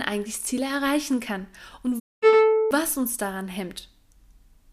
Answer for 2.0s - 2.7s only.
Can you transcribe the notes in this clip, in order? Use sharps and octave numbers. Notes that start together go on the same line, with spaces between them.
A4